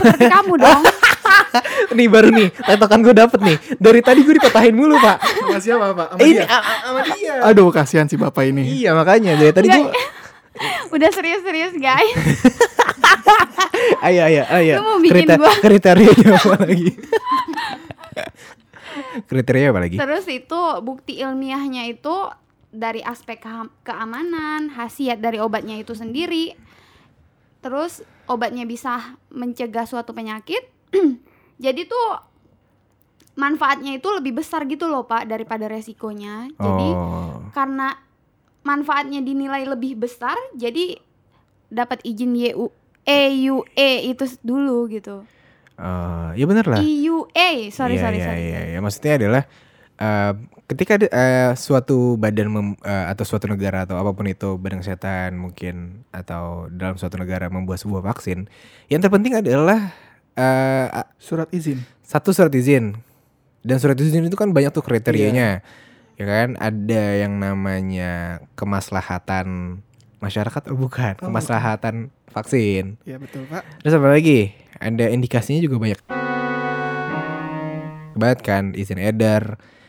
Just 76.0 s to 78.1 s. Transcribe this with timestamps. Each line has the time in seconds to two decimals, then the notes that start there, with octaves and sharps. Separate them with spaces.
76.10 D3 B3 C4 F#4
77.08 D#3 E3 C#4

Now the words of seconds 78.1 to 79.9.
banget kan, izin edar,